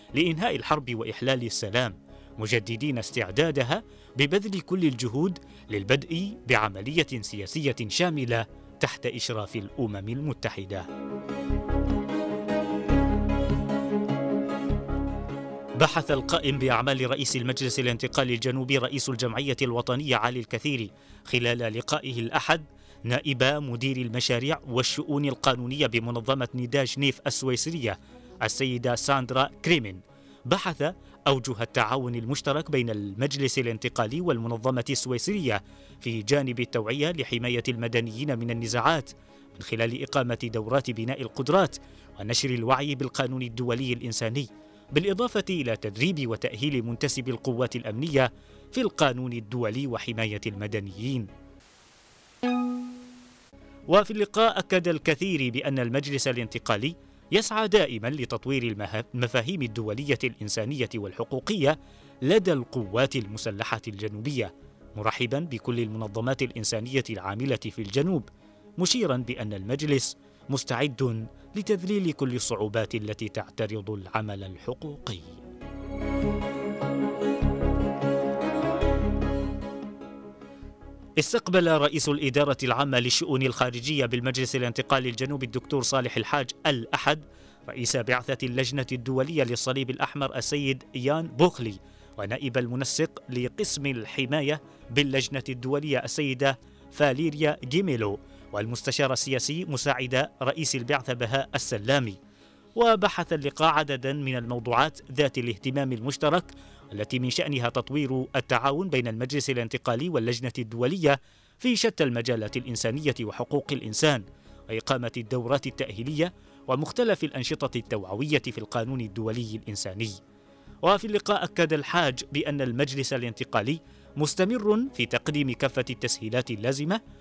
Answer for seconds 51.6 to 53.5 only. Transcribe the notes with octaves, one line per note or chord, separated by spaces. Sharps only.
B3 G#5 D#6